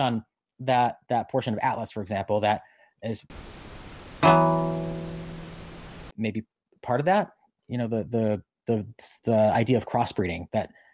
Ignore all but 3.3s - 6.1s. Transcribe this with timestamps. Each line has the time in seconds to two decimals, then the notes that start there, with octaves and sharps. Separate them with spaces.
4.23 E3 F#3 B3